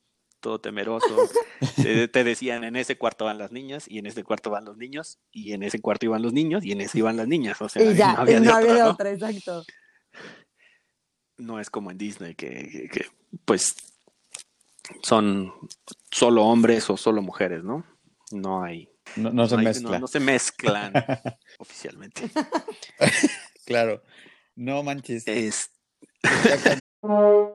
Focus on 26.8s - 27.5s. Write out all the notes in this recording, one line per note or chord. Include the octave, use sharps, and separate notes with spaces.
G#3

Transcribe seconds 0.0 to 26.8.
todo temeroso. te, decían, en ese cuarto van las niñas, y en ese cuarto van los niños, y en ese cuarto iban los niños, y en ese iban las niñas. O sea, y ya, no había, otra, exacto. No es como en Disney, que, que, pues son solo hombres o solo mujeres, ¿no? No hay. No, se mezclan. No, se mezclan oficialmente. claro. No manches. Es...